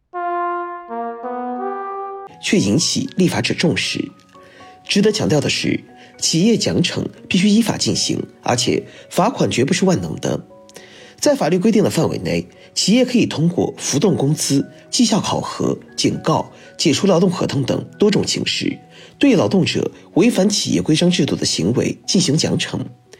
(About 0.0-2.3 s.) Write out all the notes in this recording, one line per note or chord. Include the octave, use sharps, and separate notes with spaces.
F4
A#3
B3
G4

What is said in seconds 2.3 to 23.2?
却引起立法者重视。值得强调的是，企业奖惩必须依法进行，而且罚款绝不是万能的。在法律规定的范围内，企业可以通过浮动工资、绩效考核、警告、解除劳动合同等多种形式，对劳动者违反企业规章制度的行为进行奖惩。